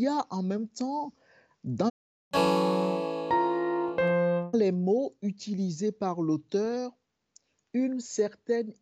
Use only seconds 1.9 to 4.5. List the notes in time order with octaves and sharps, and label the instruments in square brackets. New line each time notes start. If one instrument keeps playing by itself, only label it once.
[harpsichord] E3 A3 C#4 [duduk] F#3
[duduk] F4 [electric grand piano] A#5
[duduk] F3 [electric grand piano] C5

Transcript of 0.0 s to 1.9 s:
y a en même temps dans